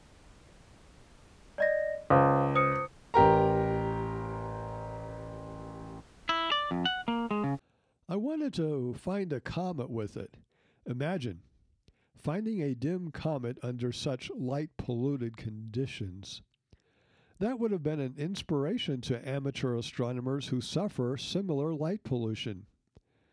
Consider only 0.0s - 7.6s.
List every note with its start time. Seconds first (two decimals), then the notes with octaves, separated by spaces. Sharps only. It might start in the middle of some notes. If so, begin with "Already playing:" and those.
1.58 D5 D#5 A#6
2.10 C#2 C5 F5
2.55 C5 D#6 C#7
3.14 A1 G4 A#4 A#5
6.29 E4
6.52 D5
6.71 F2
6.85 F#5
7.08 A#3
7.31 G#3
7.44 C#3